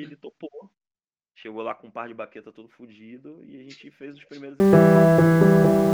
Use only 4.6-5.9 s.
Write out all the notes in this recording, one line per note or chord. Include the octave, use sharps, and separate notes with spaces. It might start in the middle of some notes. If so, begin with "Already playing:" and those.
Already playing: G3
E3
E4
E3
G3
E3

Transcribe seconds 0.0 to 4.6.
ele topou. Chegou lá com um par de baqueta todo fodido e a gente fez os primeiros